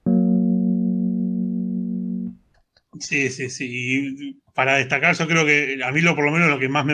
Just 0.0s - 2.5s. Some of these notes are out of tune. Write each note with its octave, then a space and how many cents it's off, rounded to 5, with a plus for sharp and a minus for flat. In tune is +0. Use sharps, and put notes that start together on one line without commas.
F#3 +0 A#3 +0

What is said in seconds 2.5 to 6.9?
Sí, sí, sí. para destacar, yo creo que a mí lo por lo menos lo que más me